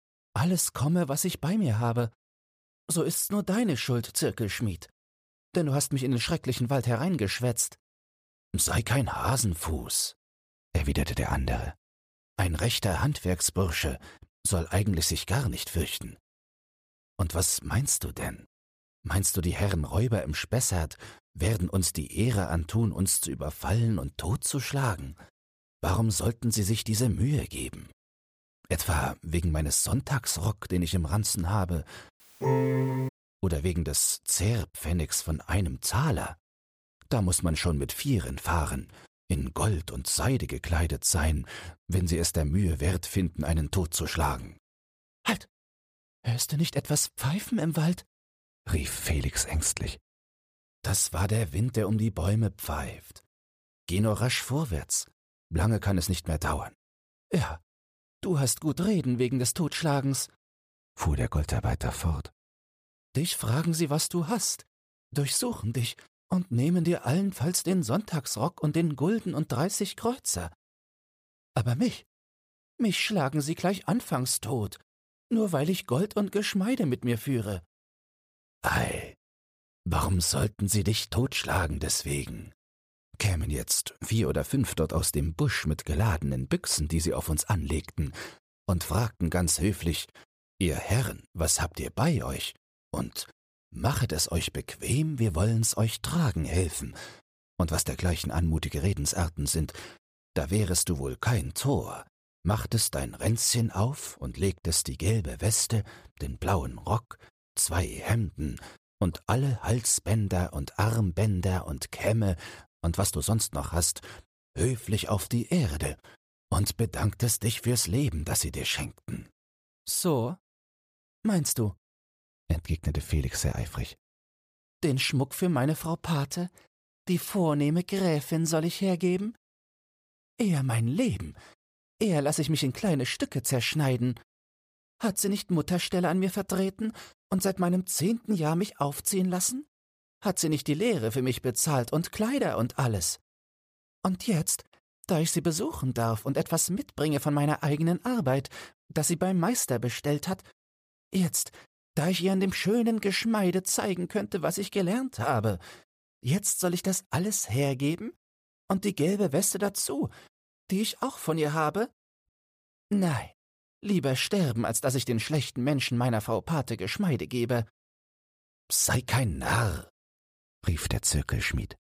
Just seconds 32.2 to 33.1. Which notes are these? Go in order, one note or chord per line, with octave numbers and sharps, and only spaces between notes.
C3 G4 A4 A#5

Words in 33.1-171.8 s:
oder wegen des Zehrpfennigs von einem Zahler. Da muss man schon mit Vieren fahren, in Gold und Seide gekleidet sein, wenn sie es der Mühe wert finden, einen totzuschlagen. Halt! Hörst du nicht etwas pfeifen im Wald? rief Felix ängstlich. Das war der Wind, der um die Bäume pfeift. Geh nur rasch vorwärts. Lange kann es nicht mehr dauern. Ja, du hast gut reden wegen des Totschlagens, fuhr der Goldarbeiter fort. Dich fragen sie, was du hast, durchsuchen dich und nehmen dir allenfalls den Sonntagsrock und den Gulden und dreißig Kreuzer. Aber mich, mich schlagen sie gleich anfangs tot, nur weil ich Gold und Geschmeide mit mir führe. Ei, warum sollten sie dich totschlagen deswegen? Kämen jetzt vier oder fünf dort aus dem Busch mit geladenen Büchsen, die sie auf uns anlegten, und fragten ganz höflich, Ihr Herren, was habt ihr bei euch? Und Machet es euch bequem, wir wollen's euch tragen helfen. Und was dergleichen anmutige Redensarten sind, da wärest du wohl kein Tor. Machtest dein Ränzchen auf und legtest die gelbe Weste, den blauen Rock, zwei Hemden und alle Halsbänder und Armbänder und Kämme und was du sonst noch hast, höflich auf die Erde und bedanktest dich fürs Leben, das sie dir schenkten. So? Meinst du? Entgegnete Felix sehr eifrig. Den Schmuck für meine Frau Pate, die vornehme Gräfin soll ich hergeben? Eher mein Leben, eher lass ich mich in kleine Stücke zerschneiden. Hat sie nicht Mutterstelle an mir vertreten und seit meinem zehnten Jahr mich aufziehen lassen? Hat sie nicht die Lehre für mich bezahlt und Kleider und alles? Und jetzt, da ich sie besuchen darf und etwas mitbringe von meiner eigenen Arbeit, das sie beim Meister bestellt hat, jetzt, da ich ihr an dem schönen Geschmeide zeigen könnte, was ich gelernt habe. Jetzt soll ich das alles hergeben? Und die gelbe Weste dazu, die ich auch von ihr habe? Nein, lieber sterben, als dass ich den schlechten Menschen meiner Frau Pate Geschmeide gebe. Sei kein Narr, rief der Zirkelschmied.